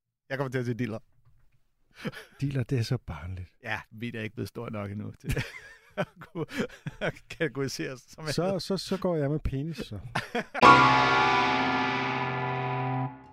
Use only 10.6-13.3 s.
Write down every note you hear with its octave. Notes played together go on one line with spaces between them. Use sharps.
C2 C3 B3 B5 C#6 D6 F6